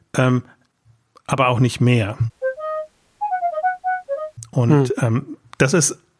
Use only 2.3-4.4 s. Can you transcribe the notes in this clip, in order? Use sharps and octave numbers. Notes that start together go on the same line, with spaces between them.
C5
D#5
G#5
F#5
F5
D#5
F#5
F#5
C#5
D#5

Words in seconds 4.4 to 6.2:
Und hm. ähm, das ist